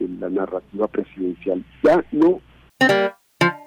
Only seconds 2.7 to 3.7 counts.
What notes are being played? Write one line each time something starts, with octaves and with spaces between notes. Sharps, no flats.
C4
G3 A#3
F3